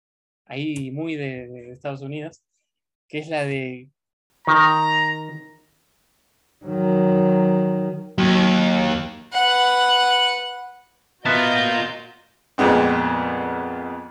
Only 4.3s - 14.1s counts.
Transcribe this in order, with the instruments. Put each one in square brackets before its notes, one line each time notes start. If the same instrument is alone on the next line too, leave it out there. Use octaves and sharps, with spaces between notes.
[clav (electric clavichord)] D#3 [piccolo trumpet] A#5
[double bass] D#3 F#3
[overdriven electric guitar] D#2 [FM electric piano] F#3
[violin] B4 F#5
[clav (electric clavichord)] B3 E5 A5 [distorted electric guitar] F4 A#4 [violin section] F#4 D#5 G6
[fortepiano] F2 A#2 G#3 B3 C4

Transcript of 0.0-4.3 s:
ahí muy de, Estados Unidos, que es la de